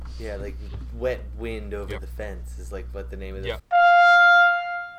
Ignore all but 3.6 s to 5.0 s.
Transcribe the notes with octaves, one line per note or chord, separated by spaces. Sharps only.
F5